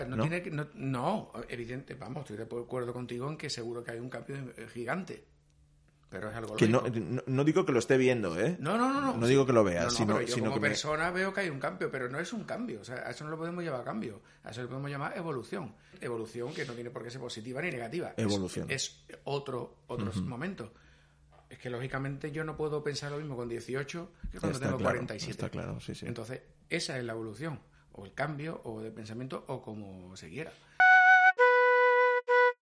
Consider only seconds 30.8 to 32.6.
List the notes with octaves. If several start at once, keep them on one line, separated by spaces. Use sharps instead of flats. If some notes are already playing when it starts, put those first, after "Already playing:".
Already playing: F#5
B4
B4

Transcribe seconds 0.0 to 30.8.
No, ¿No? tiene que, no, no, evidente, vamos, estoy de acuerdo contigo en que seguro que hay un cambio eh, gigante. Pero es algo Que no, lógico. no, no digo que lo esté viendo, ¿eh? No, no, no, no. No digo que lo no, sino, pero yo sino como que me- persona veo que hay un cambio, pero no es un cambio. O sea, a eso no lo podemos llamar cambio. A eso lo podemos llamar evolución. Evolución que no tiene por qué ser positiva ni negativa. Es- Evolución. Es, otro, otro momento. Es que lógicamente yo no puedo pensar lo mismo con 18 que cuando Está tengo claro, 47. está claro, sí, sí. Entonces, esa es la evolución, o el cambio, o de pensamiento, o como se quiera.